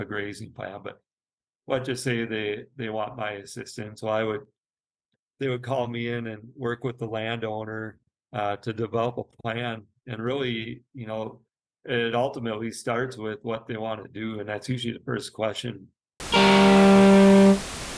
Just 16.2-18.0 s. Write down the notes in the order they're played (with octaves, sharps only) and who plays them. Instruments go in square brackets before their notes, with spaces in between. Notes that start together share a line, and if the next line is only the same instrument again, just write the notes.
[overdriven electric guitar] G3 A#4